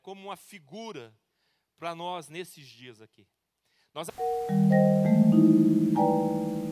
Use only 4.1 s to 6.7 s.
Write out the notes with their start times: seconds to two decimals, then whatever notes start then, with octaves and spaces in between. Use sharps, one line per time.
4.18 A#4 F#5
4.49 D#3 G3
4.70 C5 D#5 G5 A#6
5.04 E3 G#3 A3
5.32 D#4 E4
5.95 B4 D5 G5 G#5 A#5